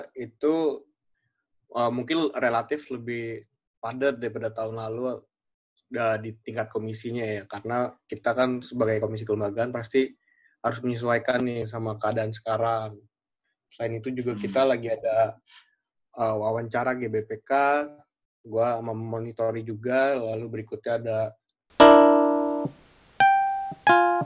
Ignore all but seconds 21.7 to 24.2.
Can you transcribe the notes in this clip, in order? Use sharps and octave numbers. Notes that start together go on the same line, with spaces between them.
D4 E4 A#4
G5
F4 G#5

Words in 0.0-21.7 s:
itu uh, mungkin relatif lebih padat daripada tahun lalu uh, di tingkat komisinya ya, karena kita kan sebagai komisi kelembagaan pasti harus menyesuaikan nih sama keadaan sekarang. Selain itu juga kita hmm. lagi ada uh, wawancara GBPK gue memonitori juga lalu berikutnya ada